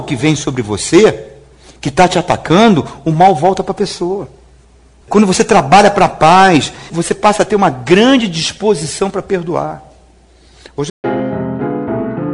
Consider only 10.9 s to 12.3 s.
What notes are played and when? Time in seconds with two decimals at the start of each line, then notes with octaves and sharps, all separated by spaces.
11.04 C3 G#3 C4 F4 G#4
11.31 F2 C3 G#3
11.59 D3 G#3 B3 F4 G#4
11.87 C2 B2 A3 E4 G#4
12.17 D3 F3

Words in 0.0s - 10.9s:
que vem sobre você, que está te atacando, o mal volta para a pessoa. Quando você trabalha para a paz, você passa a ter uma grande disposição para perdoar. Hoje